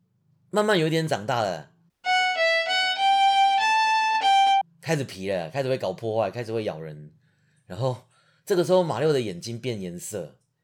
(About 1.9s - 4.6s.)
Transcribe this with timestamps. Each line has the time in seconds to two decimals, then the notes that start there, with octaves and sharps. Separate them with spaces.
2.05 F#5
2.37 E5
2.68 F#5
2.98 G5
3.60 A5
4.22 G5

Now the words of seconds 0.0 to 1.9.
慢慢有点长大了。